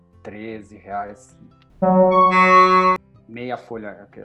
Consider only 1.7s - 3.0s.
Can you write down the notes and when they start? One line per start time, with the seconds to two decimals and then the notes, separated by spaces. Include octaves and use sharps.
1.82 F#3
2.11 C#6
2.31 F#3